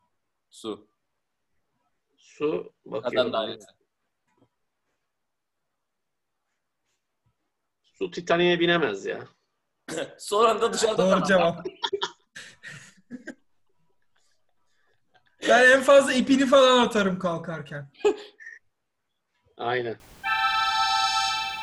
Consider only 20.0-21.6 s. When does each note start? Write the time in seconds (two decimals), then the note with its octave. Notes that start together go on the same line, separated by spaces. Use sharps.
20.23 G5 A5 E6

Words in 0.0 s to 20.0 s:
Su. Su bakıyorum. dairesi. Su Titanik'e binemez ya. Sonra da dışarıda Doğru cevap. ben en fazla ipini falan atarım kalkarken. Aynen.